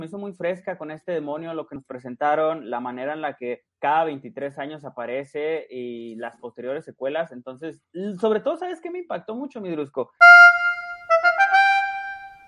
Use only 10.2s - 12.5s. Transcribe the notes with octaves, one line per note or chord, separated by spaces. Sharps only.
F5
E5
F5
G5
G5